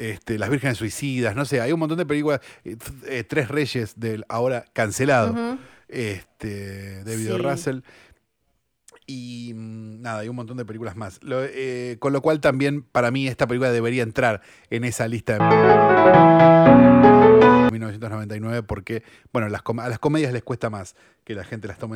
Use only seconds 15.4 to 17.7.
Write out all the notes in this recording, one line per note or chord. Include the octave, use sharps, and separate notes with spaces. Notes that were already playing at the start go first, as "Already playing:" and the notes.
Already playing: A2 E3
A3 A4
F#4
G#3 G#4
F#4
E4
F#3 F#4
E3 E4
E3 E4
E2 B2 F#3 C#4
C#4
G#3 G#4
A3 A4
B3 B4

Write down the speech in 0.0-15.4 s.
Este, Las Vírgenes Suicidas, no sé, hay un montón de películas. eh, eh, Tres Reyes del ahora cancelado. Este. David Sí. Russell. Y mm, nada, hay un montón de películas más. Eh, con lo cual también para mí esta película debería entrar en esa lista de